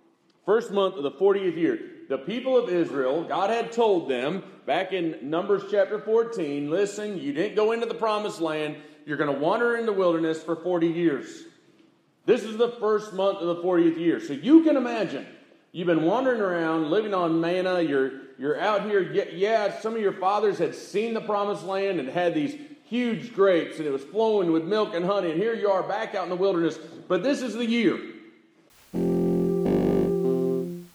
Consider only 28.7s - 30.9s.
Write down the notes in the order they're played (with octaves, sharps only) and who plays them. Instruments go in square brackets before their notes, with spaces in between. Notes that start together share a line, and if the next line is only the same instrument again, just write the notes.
[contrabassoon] F1 [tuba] F3 [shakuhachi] G4
[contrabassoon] G1
C3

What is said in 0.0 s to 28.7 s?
first month of the 40th year. The people of Israel, God had told them back in Numbers chapter 14 listen, you didn't go into the promised land, you're going to wander in the wilderness for 40 years. This is the first month of the 40th year. So you can imagine, you've been wandering around, living on manna, you're, you're out here. Yeah, some of your fathers had seen the promised land and had these huge grapes, and it was flowing with milk and honey. And here you are back out in the wilderness. But this is the year.